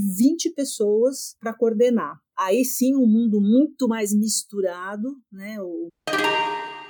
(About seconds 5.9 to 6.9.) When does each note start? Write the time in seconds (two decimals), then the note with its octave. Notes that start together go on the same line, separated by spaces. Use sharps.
6.07 D#5
6.13 G4
6.18 G#4
6.24 A#5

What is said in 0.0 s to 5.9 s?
20 pessoas para coordenar. Aí sim, um mundo muito mais misturado, né? O